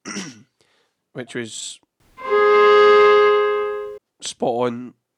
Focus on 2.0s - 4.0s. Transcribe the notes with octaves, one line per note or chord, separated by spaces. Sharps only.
G#4 C5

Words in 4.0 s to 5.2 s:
spot on,